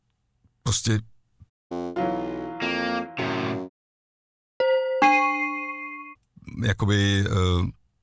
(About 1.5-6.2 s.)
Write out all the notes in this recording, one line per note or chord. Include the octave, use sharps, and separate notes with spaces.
F2
B1 E3 F#3 F4
F2 A#3
F#2 A2 C3
C5
D4 C#6 C7 D#7